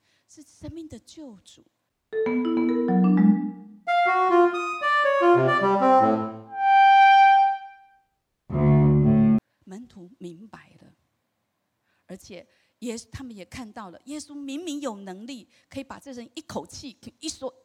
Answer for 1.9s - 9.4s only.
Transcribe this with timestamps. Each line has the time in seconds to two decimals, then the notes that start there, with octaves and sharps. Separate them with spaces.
2.13 A4
2.26 B3
2.45 E4
2.57 B3
2.69 A#4
2.88 F#3
3.04 D4
3.17 G#3
3.88 F5
4.06 F#4
4.30 F4
4.54 D#6
4.82 D5
5.04 C#5
5.21 F4
5.36 C3
5.47 D5
5.62 G3
5.81 C4
5.99 A2
6.49 G5
8.51 D2
9.01 A2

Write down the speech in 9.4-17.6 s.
门徒明白了，而且耶他们也看到了，耶稣明明有能力可以把这人一口气一说。